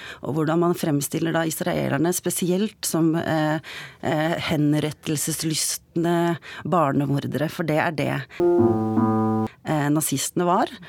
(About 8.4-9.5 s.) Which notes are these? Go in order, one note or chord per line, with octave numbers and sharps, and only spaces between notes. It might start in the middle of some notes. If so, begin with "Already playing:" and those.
Already playing: F3
A2
A2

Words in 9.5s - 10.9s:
Eh, nazistene var,